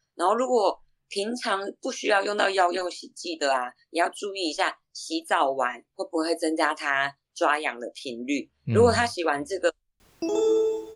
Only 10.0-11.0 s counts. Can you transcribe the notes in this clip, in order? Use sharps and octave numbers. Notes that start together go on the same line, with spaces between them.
E4
G#4
A4